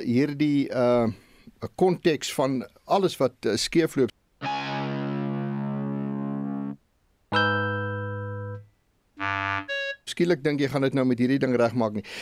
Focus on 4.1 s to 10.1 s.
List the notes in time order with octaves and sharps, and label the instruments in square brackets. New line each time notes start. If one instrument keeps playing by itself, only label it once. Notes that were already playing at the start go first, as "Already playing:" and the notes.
[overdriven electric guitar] C#2 G#5
[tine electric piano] G#2 B4 E6 G6
[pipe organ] G2
C#5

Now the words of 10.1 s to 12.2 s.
Skielik dink jy gaan dit nou met hierdie ding regmaak nie.